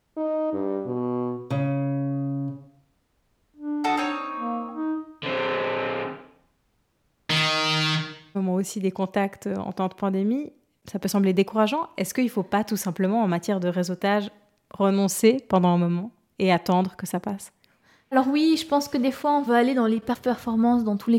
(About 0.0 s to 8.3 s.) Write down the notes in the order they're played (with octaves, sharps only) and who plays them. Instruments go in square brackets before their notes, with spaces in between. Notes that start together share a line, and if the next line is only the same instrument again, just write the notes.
[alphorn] D#4
G2
B2
[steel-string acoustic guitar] C#3
[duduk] D4
[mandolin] F#4 A4 D#5
C4 D#4 C#5
[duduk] A#3
D#4
[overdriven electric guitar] D3 C4
[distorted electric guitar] D#3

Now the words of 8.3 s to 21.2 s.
moment aussi des contacts en temps de pandémie. Ça peut sembler décourageant. Est-ce qu'il ne faut pas tout simplement, en matière de réseautage, renoncer pendant un moment? Et attendre que ça passe alors oui, je pense que des fois, on veut aller dans l'hyper-performance dans tous les